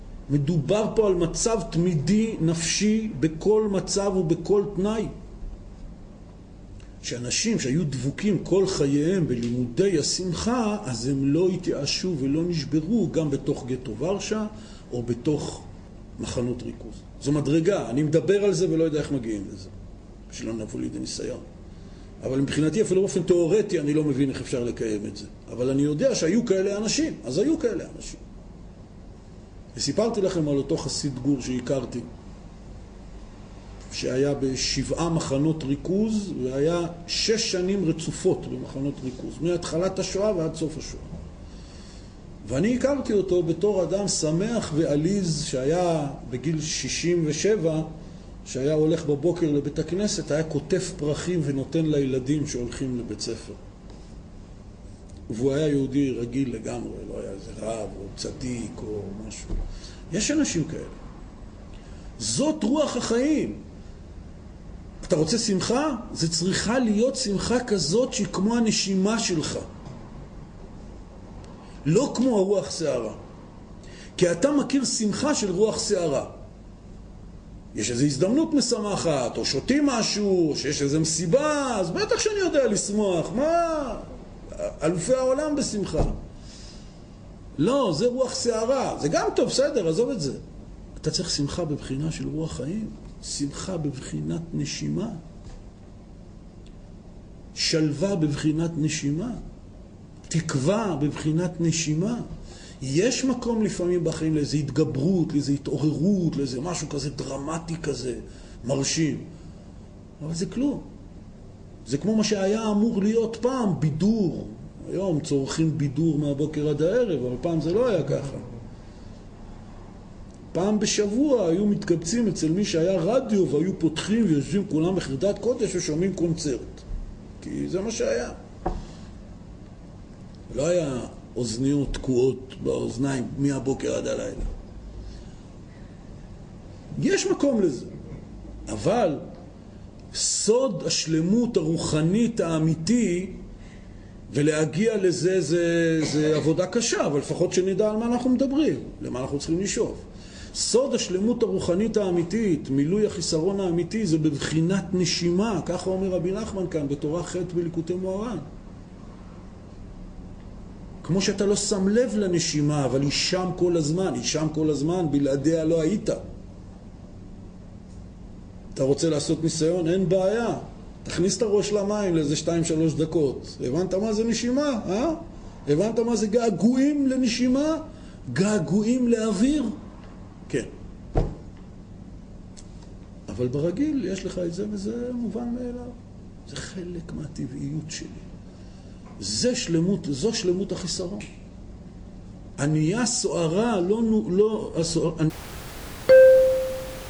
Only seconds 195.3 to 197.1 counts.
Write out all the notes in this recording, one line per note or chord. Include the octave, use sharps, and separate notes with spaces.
C5